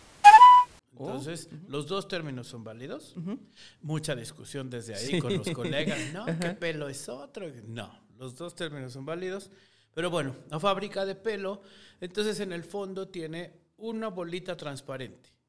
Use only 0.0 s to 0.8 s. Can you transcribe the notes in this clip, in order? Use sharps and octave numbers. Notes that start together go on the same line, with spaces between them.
G#5
A5
B5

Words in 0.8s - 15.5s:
Oh, Entonces, los dos términos son válidos. Mucha discusión desde ahí con los colegas. No, que pelo es otro. No, los dos términos son válidos. Pero bueno, la fábrica de pelo, entonces en el fondo tiene una bolita transparente.